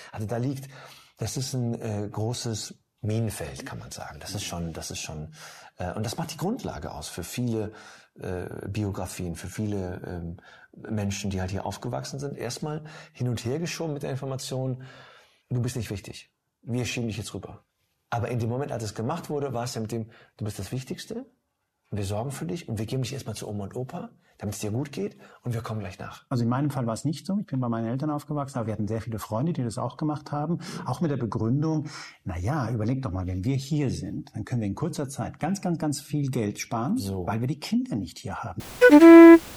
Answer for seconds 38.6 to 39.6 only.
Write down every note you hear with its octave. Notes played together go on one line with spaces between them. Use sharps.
B4
D4
E4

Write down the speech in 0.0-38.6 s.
Also da liegt, das ist ein äh, großes Minenfeld, kann man sagen. Das ist schon, das ist schon, äh, und das macht die Grundlage aus für viele äh, Biografien, für viele ähm, Menschen, die halt hier aufgewachsen sind. Erstmal hin und her geschoben mit der Information, du bist nicht wichtig. Wir schieben dich jetzt rüber. Aber in dem Moment, als es gemacht wurde, war es ja mit dem, du bist das Wichtigste, wir sorgen für dich und wir geben dich erstmal zu Oma und Opa, damit es dir gut geht und wir kommen gleich nach. Also in meinem Fall war es nicht so. Ich bin bei meinen Eltern aufgewachsen, aber wir hatten sehr viele Freunde, die das auch gemacht haben. Auch mit der Begründung, na ja, überleg doch mal, wenn wir hier sind, dann können wir in kurzer Zeit ganz, ganz, ganz viel Geld sparen, so. weil wir die Kinder nicht hier haben.